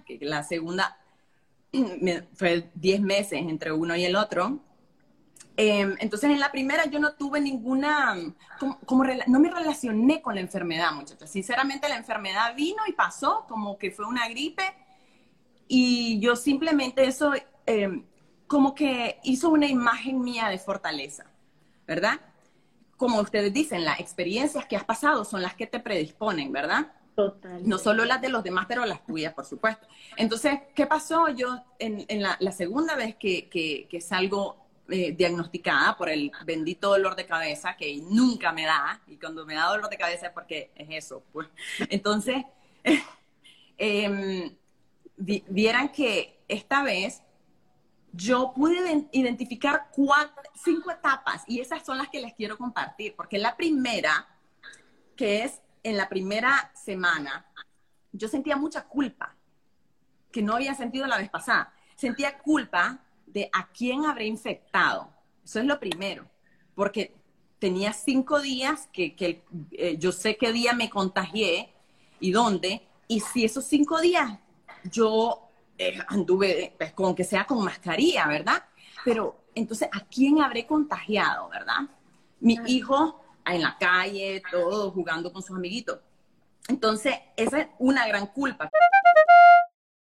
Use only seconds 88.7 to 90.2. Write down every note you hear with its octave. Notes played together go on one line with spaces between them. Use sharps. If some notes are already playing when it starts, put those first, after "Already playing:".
D#5
F5
G5
F5
D#5
F5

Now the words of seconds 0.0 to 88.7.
que la segunda fue diez meses entre uno y el otro. Em, entonces en la primera yo no tuve ninguna, como, no me relacioné con la enfermedad, muchachos. Sinceramente la enfermedad vino y pasó, como que fue una gripe, y yo simplemente eso Em, como que hizo una imagen mía de fortaleza, ¿verdad? Como ustedes dicen, las experiencias que has pasado son las que te predisponen, ¿verdad? Total. No solo las de los demás, pero las tuyas, por supuesto. Entonces, ¿qué pasó? Yo, en, la, segunda vez que, que, salgo eh, diagnosticada por el bendito dolor de cabeza, que nunca me da, y cuando me da dolor de cabeza es porque es eso, pues. Entonces, em, vieran que esta vez yo pude identificar cinco etapas y esas son las que les quiero compartir, porque la primera, que es en la primera semana, yo sentía mucha culpa, que no había sentido la vez pasada. Sentía culpa de a quién habré infectado. Eso es lo primero, porque tenía cinco días que, eh, yo sé qué día me contagié y dónde, y si esos cinco días yo eh, anduve, pues, con que sea con mascarilla, ¿verdad? Pero entonces, ¿a quién habré contagiado, verdad? Mi hijo en la calle, todo jugando con sus amiguitos. Entonces, esa es una gran culpa